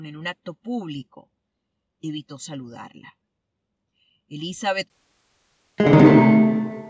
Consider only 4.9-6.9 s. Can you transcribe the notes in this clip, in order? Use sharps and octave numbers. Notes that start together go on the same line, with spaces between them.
G#3
D3
D#3
C3
A3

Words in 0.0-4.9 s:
en un acto público, evitó saludarla. Elizabeth